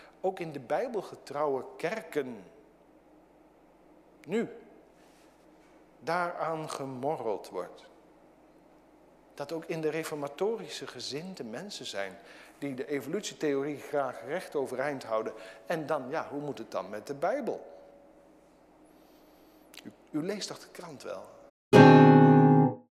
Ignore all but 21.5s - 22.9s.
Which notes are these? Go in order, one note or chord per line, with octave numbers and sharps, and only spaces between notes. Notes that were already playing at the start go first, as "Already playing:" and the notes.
B2 D#3 C4 D4 G#4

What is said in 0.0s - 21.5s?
ook in de bijbelgetrouwe kerken, nu, daaraan gemorreld wordt. Dat ook in de reformatorische gezinde mensen zijn die de evolutietheorie graag recht overeind houden. En dan, ja, hoe moet het dan met de Bijbel? U, u leest toch de krant wel?